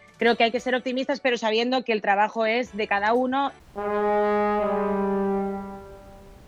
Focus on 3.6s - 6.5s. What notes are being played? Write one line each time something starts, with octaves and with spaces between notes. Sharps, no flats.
G#3
G3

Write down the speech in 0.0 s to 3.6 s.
creo que hay que ser optimistas, pero sabiendo que el trabajo es de cada uno,